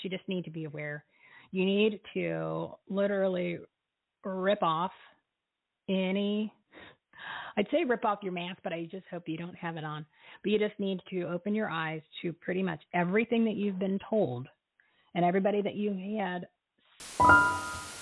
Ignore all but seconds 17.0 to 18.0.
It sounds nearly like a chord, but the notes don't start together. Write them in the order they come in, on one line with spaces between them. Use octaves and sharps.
B5 D#6 F6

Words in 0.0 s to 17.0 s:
You just need to be aware. You need to literally rip off any I'd say rip off your mask, but I just hope you don't have it on. But you just need to open your eyes to pretty much everything that you've been told and everybody that you had